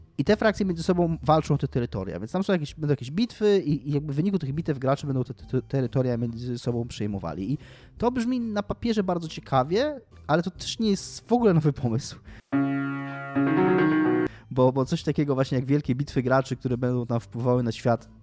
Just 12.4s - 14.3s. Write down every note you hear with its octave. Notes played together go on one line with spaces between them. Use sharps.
C#3
C#3
D#3
F#3
F#3
D#3
D#3
B2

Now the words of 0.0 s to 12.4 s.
i te frakcje między sobą walczą o te terytoria, więc tam są jakieś, będą jakieś bitwy i, i jakby w wyniku tych bitew gracze będą te, te, terytoria między sobą przejmowali. I to brzmi na papierze bardzo ciekawie, ale to też nie jest w ogóle nowy pomysł,